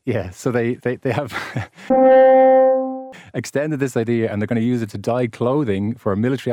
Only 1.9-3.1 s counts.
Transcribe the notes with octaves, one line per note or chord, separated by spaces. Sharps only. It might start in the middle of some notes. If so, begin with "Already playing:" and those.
Already playing: C4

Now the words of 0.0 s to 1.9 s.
Yeah, so they, they, they have